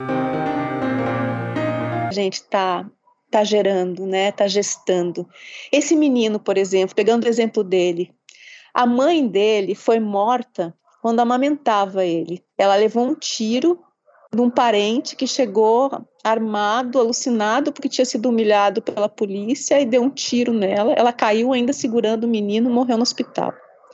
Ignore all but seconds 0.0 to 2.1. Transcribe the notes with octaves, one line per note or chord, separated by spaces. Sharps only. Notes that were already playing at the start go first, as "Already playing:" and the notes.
Already playing: C3
D#3 C4
D#3
D4
C3
A#2 C4
A#3
A#2 C4
F3
A#2 D#4
A#2
F4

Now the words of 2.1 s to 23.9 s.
gente está está gerando, né? Está gestando. Esse menino, por exemplo, pegando o exemplo dele, a mãe dele foi morta quando amamentava ele. Ela levou um tiro de um parente que chegou armado, alucinado, porque tinha sido humilhado pela polícia e deu um tiro nela. Ela caiu ainda segurando o menino, morreu no hospital.